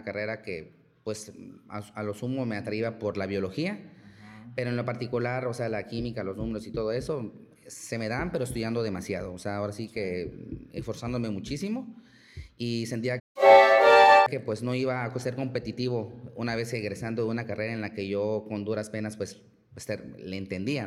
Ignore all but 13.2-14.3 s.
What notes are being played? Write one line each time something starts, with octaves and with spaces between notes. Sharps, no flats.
G4 C#5 E5 A5
G4 A#4 D5 A5